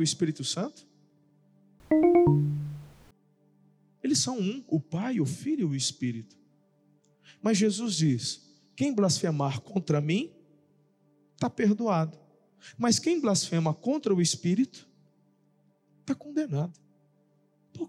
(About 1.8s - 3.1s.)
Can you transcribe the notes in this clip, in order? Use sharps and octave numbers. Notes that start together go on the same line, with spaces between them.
D#4
F4
F4
D3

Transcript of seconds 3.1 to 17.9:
Eles são um, o Pai, o Filho e o Espírito. Mas Jesus diz: quem blasfemar contra mim, está perdoado. Mas quem blasfema contra o Espírito, está condenado. Por